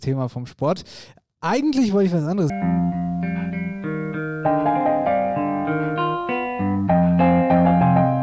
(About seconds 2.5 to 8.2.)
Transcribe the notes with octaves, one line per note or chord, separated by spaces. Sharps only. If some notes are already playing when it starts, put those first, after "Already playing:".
Already playing: G3 F5
F2
F2
G3
G3
D#3
D#3
D3 D#5 G5
F5 G#5
C4
D#5 G5
G3 D5 F5
D3
D#3
F4
B3
G2
F2 D#5 G5
C4 F5 G#5
F2 D#5 G5
F5 G#5
C3 F5 G#5
D#5 G5